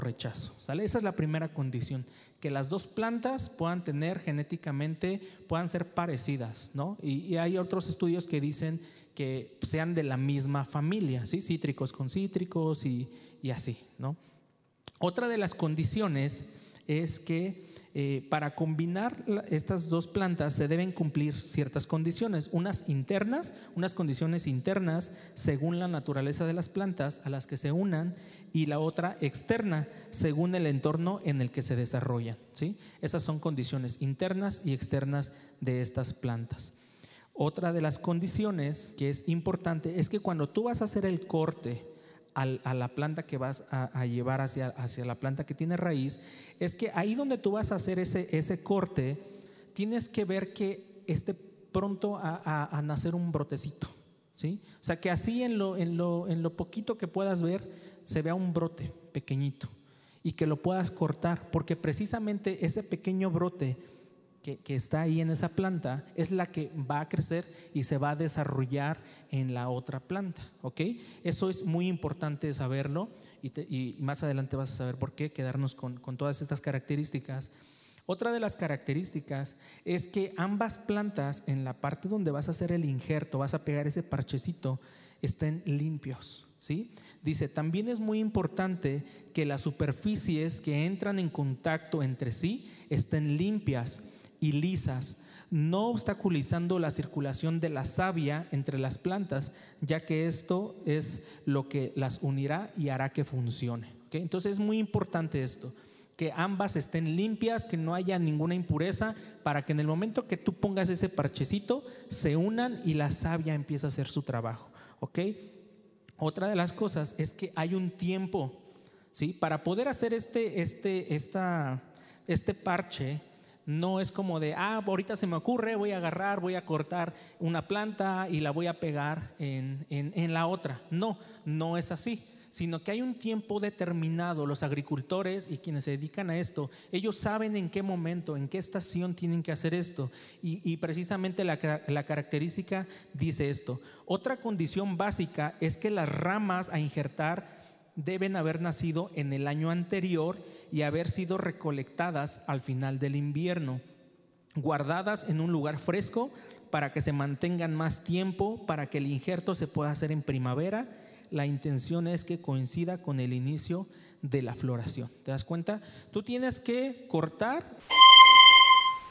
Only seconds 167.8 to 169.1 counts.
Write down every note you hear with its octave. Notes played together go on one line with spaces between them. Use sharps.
C6